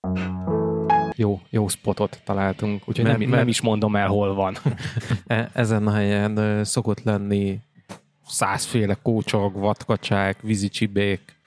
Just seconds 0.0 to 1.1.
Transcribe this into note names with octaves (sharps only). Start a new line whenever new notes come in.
F#2
E3 A3
G#5